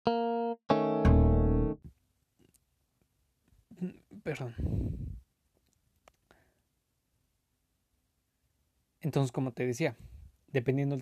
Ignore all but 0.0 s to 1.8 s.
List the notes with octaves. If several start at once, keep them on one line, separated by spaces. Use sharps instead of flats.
A#3
D#3 A3 C#4
D#1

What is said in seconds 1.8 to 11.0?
Perdón. Entonces, como te decía, dependiendo del